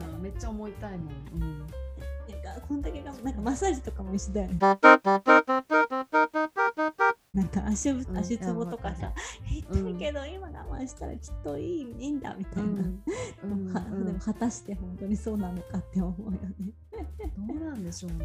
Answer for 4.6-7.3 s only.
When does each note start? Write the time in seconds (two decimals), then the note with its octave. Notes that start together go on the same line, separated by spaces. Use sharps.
4.62 G3
4.83 C4 D#4 A#4
5.06 G3
5.27 C4 D#4 A#4
5.48 C4
5.71 D#4 A#4
5.91 C4
6.13 D#4 A#4
6.35 D#4
6.57 G4 A#4
6.78 D#4
6.99 G4 A#4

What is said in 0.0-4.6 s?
ん。めっちゃ思いたいもん。うん。なんかこんだけがなんかマッサージとかも一緒だよね。